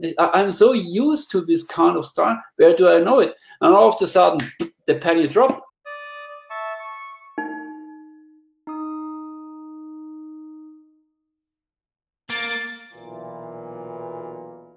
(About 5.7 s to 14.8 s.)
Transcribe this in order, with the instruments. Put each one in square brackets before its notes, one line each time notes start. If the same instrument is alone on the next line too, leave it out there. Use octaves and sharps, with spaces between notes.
[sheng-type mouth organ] D5 D#6
E5 A5 C#6
C#6
[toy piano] D#4
[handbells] D#4 D#6
[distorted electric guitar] A#3 [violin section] A6
[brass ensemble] B1 A#2 E3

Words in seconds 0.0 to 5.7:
I, am so used to this kind of style. Where do I know it? And all of a sudden, the penny dropped.